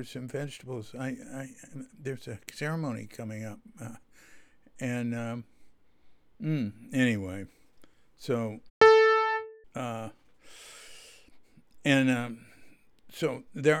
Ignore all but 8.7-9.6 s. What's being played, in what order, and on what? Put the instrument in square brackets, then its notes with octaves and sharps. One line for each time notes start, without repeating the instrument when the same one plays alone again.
[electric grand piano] A4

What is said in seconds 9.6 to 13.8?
uh, and um, so there